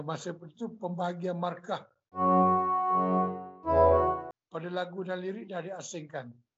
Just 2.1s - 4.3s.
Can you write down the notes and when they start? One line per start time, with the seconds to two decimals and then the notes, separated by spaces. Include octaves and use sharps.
2.14 F#2 C#3 F#3 F#4
2.90 F#2 C#3 F#3
3.65 E2 C#3 E3 E4
3.91 F#4